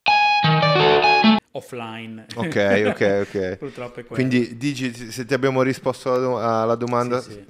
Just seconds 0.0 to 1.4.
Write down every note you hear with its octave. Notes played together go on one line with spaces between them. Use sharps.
G#5
D#3
D5
F#4 A4
G#5
A3